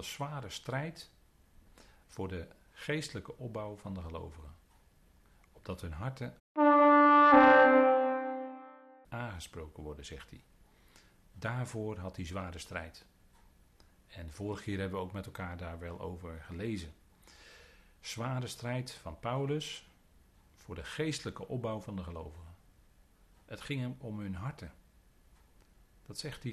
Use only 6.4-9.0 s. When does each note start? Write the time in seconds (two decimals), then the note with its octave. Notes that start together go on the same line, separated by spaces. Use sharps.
6.59 D4
7.33 C4